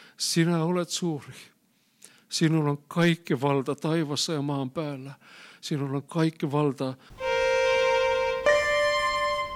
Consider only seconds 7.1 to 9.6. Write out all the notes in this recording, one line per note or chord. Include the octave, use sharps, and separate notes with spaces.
A#4 C5
D5 C6 A#6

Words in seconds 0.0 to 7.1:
sinä olet suuri. Sinulla on kaikki valta taivassa ja maan päällä. Sinulla on kaikki valta